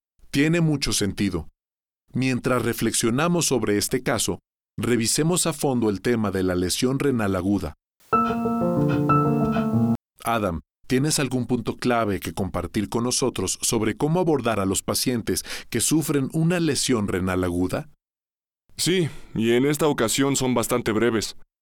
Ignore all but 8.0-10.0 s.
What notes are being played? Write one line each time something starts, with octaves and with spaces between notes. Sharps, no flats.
A#3 E6
A#3
A#3
F3
D3
D3
D3 E6
A#3
A3
A3
A#2